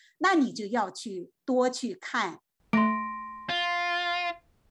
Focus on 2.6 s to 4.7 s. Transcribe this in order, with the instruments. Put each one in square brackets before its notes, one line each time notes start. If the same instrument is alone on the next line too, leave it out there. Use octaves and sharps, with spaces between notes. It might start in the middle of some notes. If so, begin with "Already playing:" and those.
[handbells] A3 [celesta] C6 A#6 D7
[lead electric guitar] F4